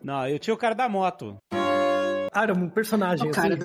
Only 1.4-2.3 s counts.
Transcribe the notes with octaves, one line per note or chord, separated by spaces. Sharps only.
G2 F4 C#5